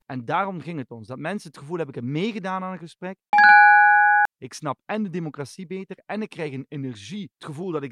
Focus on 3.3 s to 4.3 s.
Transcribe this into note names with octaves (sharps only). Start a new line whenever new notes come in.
G#5
G#6
F#6
G#5